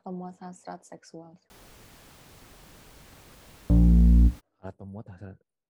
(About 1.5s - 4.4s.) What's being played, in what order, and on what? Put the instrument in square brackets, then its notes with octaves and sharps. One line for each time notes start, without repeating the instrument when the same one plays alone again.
[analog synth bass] A#1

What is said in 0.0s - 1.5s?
pemuas hasrat seksual.